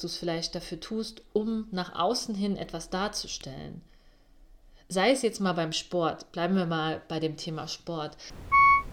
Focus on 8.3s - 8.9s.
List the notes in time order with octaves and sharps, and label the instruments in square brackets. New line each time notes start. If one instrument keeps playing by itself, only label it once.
[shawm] C#6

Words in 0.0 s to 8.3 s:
du es vielleicht dafür tust, um nach außen hin etwas darzustellen. Sei es jetzt mal beim Sport, bleiben wir mal bei dem Thema Sport.